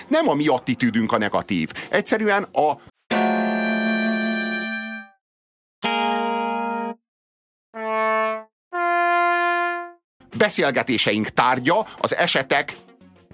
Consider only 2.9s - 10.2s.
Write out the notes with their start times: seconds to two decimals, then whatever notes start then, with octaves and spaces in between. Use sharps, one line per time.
3.11 F3 F#3 G#3 A3 D5 G5
5.84 G#3 A#3 G#4 A#4
7.76 A3
8.74 F4